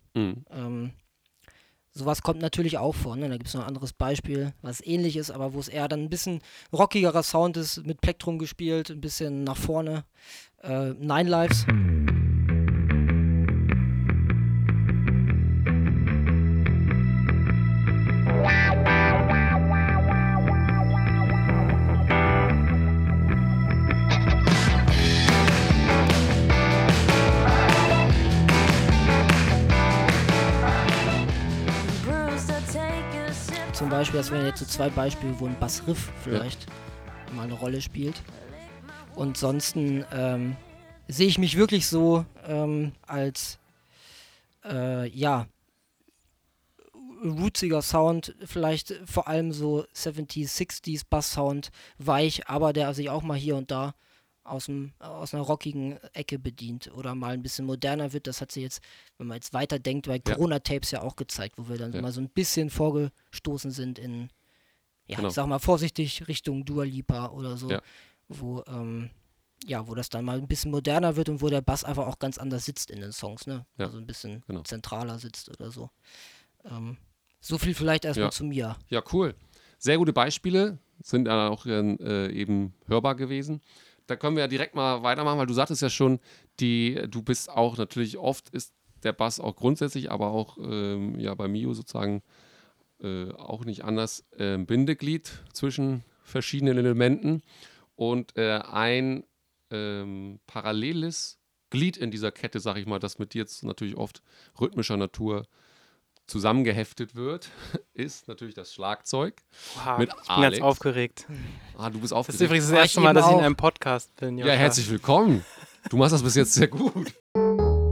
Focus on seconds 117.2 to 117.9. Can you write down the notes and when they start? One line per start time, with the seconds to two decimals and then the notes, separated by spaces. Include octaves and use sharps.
117.35 G3 A4
117.59 D#2 G#4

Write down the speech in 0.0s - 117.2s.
Mhm. Ähm, sowas kommt natürlich auch vor. Ne? Da gibt es noch ein anderes Beispiel, was ähnlich ist, aber wo es eher dann ein bisschen rockigerer Sound ist, mit Plektrum gespielt, ein bisschen nach vorne. Äh, Nine Lives. Zum Beispiel, das wären jetzt so zwei Beispiele, wo ein Bassriff vielleicht mal eine Rolle spielt. Und ansonsten ähm, sehe ich mich wirklich so ähm, als äh, ja rootsiger Sound, vielleicht vor allem so 70s, 60s Bass-Sound, weich, aber der sich auch mal hier und da aus, dem, aus einer rockigen Ecke bedient oder mal ein bisschen moderner wird. Das hat sie jetzt, wenn man jetzt weiterdenkt, bei Ja. Corona-Tapes ja auch gezeigt, wo wir dann Ja. mal so ein bisschen vorgestoßen sind in, ja, Genau. ich sag mal vorsichtig, Richtung Dua Lipa oder so, Ja. wo, ähm, ja, wo das dann mal ein bisschen moderner wird und wo der Bass einfach auch ganz anders sitzt in den Songs, ne? Also ein bisschen genau. zentraler sitzt oder so. Ähm, so viel vielleicht erstmal zu mir. Ja, cool. Sehr gute Beispiele, sind dann auch äh, eben hörbar gewesen. Da können wir ja direkt mal weitermachen, weil du sagtest ja schon, die, du bist auch natürlich oft ist der Bass auch grundsätzlich, aber auch ähm, ja bei Mio sozusagen äh, auch nicht anders ähm, Bindeglied zwischen verschiedenen Elementen. Und äh, ein ähm, paralleles Glied in dieser Kette, sag ich mal, das mit dir jetzt natürlich oft rhythmischer Natur zusammengeheftet wird, ist natürlich das Schlagzeug. Oha, Mit ich bin Alex. ganz aufgeregt. Ah, du bist Das ist aufgeregt. übrigens das erste Mal, dass ich in einem Podcast bin. Ja, Joscha. herzlich willkommen. Du machst das bis jetzt sehr gut.